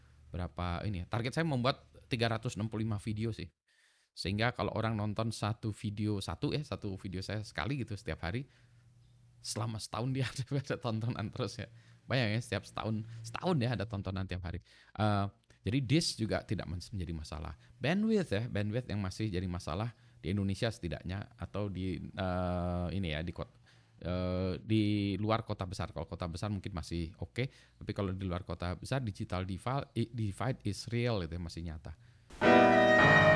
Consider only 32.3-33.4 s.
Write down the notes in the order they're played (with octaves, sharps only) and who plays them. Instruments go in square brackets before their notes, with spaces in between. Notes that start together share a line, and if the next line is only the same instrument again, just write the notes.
[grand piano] A#2 G3 B3 E4 [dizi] D#5
[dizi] E5
D#5
[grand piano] A1 G2 D3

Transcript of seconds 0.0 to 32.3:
berapa ini target saya membuat 365 video sih. Sehingga kalau orang nonton satu video satu ya satu video saya sekali gitu setiap hari selama setahun dia ada tontonan terus ya. Bayang ya setiap setahun setahun ya ada tontonan tiap hari. Uh, jadi disk juga tidak menjadi masalah. Bandwidth ya, bandwidth yang masih jadi masalah di Indonesia setidaknya atau di uh, ini ya di kota uh, di luar kota besar. Kalau kota besar mungkin masih oke, okay, tapi kalau di luar kota besar digital divide, is real itu masih nyata.